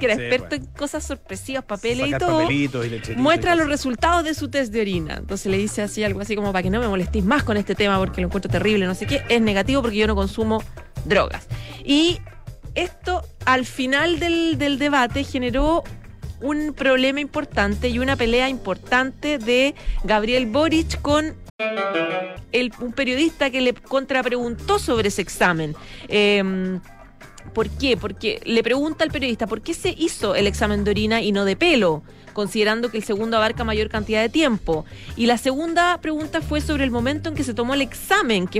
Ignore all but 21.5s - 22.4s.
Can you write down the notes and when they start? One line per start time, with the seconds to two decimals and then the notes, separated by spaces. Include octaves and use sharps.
21.60 A3
21.77 G3
21.94 E3
22.10 F#3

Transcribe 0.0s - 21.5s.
Que era Sí, experto en cosas sorpresivas, papeles y todo, y muestra y los resultados de su test de orina. Entonces le dice así algo así como para que no me molestéis más con este tema porque lo encuentro terrible, no sé qué. Es negativo porque yo no consumo drogas. Y esto al final del, del debate generó un problema importante y una pelea importante de Gabriel Boric con